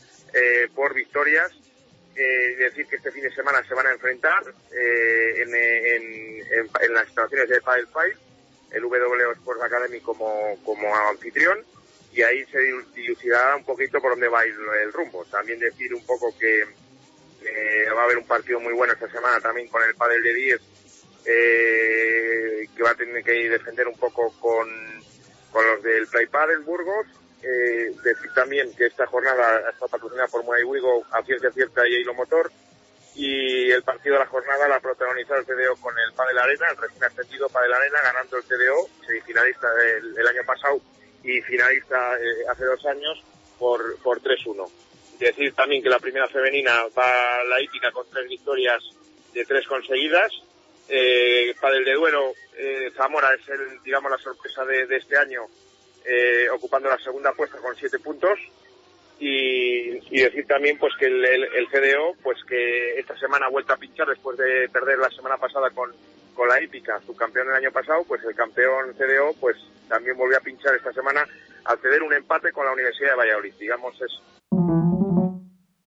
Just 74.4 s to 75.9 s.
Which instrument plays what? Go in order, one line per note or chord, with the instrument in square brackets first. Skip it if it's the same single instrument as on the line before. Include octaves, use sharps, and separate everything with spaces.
[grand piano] F#3
F3
E3
F3
F#3
G3
F3
F#3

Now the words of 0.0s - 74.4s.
eh, por victorias. Eh, decir, que este fin de semana se van a enfrentar eh, en, en- en- las instalaciones de Padel Five, el W Sports Academy como, como anfitrión, y ahí se dilu- dilucidará un poquito por dónde va ir el rumbo. También decir un poco que va a haber un partido muy bueno esta semana también con el Padel de 10, eh, que va a tener que defender un poco con, con los del Play Padel Burgos. Eh, decir también que esta jornada está patrocinada por Muay Wigo a ciencia cierta y Hilo Motor. Y el partido de la jornada la ha protagonizado el CDO con el Padel Arena, el recién ascendido Padel Arena, ganando el CDO, semifinalista el, el año pasado y finalista eh, hace dos años por, por 3-1. Decir también que la primera femenina va la hípica con tres victorias de tres conseguidas. Eh, Padel de Duero, eh, Zamora es el, digamos, la sorpresa de, de este año, eh, ocupando la segunda puesta con siete puntos. Y, y decir también pues que el, el, el CDO, pues que esta semana ha vuelto a pinchar después de perder la semana pasada con, con la hípica, su campeón el año pasado, pues el campeón CDO pues también volvió a pinchar esta semana al ceder un empate con la Universidad de Valladolid. Digamos, es,